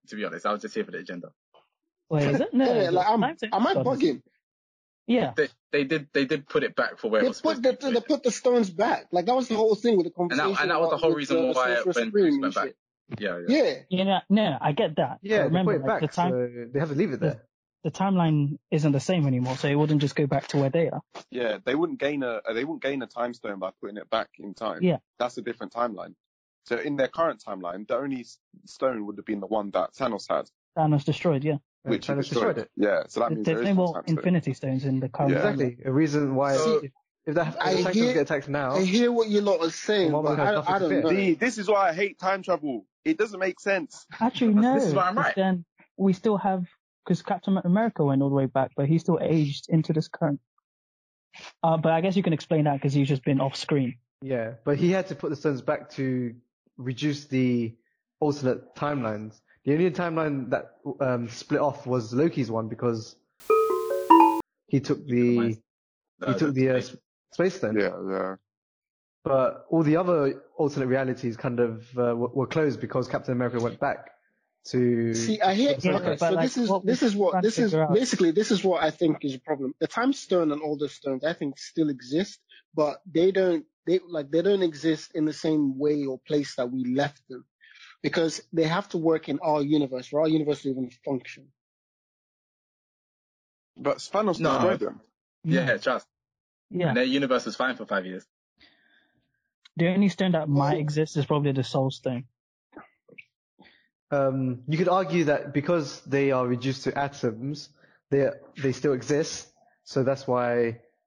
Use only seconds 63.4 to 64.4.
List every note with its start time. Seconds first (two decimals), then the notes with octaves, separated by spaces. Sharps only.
63.50 A4
63.70 F#4
63.90 C#5
64.10 E4 B5
64.20 A5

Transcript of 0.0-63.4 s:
To be honest, I was just here for the agenda. Wait, is it? No. Yeah, like, I'm, time am I bugging? Yeah. They, they did, they did put it back for where it They was put the, to they be. put the stones back. Like that was the whole thing with the And conversation. that, and that was the whole with reason the why Sorcerer when Supreme went back. shit. Yeah, yeah. Yeah. Yeah, no, no, I get that. Yeah, But they put it like, back, the time, so they have to leave it there. The timeline isn't the same anymore, so it wouldn't just go back to where they are. Yeah, they wouldn't gain a they wouldn't gain a time stone by putting it back in time. Yeah. That's a different timeline. So in their current timeline, the only stone would have been the one that Thanos had, Thanos destroyed, yeah. which Thanos destroyed. destroyed it. Yeah, so that means There's there no more time stone. Infinity Stones in the current Yeah. timeline. Exactly. A reason why So- if, if the, if I the Sanctums hear- get attacked now, I hear what you lot are saying, but I, I don't fear. know. See, this is why I hate time travel. It doesn't make sense. Actually, no. This is why I'm 'cause right. Then we still have, because Captain America went all the way back, but he's still aged into this current. Uh, but I guess you can explain that because he's just been off screen. yeah, but he had to put the stones back to reduce the alternate timelines. The only timeline that um, split off was Loki's one because